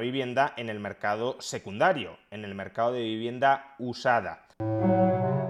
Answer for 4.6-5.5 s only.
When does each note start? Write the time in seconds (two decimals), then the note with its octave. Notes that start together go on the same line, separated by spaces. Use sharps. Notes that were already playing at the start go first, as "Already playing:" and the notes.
Already playing: A2
4.79 F#3
5.10 B2
5.21 C3
5.33 C#3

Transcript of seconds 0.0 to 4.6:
vivienda en el mercado secundario, en el mercado de vivienda usada.